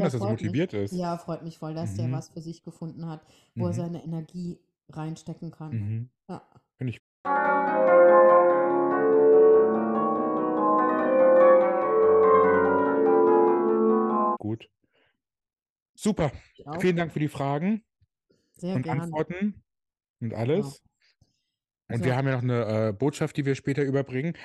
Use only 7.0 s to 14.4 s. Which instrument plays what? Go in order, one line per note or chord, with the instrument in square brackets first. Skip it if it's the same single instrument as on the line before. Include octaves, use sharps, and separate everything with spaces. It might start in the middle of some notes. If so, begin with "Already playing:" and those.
[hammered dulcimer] F#3 C#4
D4
F#3 C#4
C3 D#4
F3 F4
G#3
F3
C#3
C#3
D3 F#4
D3
F#3
A2
A#3 G4
D#3 C#5
B2
F#3
G#3
B3
D#5
C3 D5
F3
F#3 C#5 D5
F#3
D3
G2
F#2 C5
C5
F#2 B4
A#4
G3 A#4
A#4
A#2 A4
G3 G4
B2 G#4
A3 G4
A3
B3
G#3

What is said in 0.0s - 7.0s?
dass er so freut mich. motiviert ist. Ja, freut mich voll, dass der Mhm. was für sich gefunden hat, wo er Mhm. seine Energie reinstecken kann. Mhm. Ja, Finde ich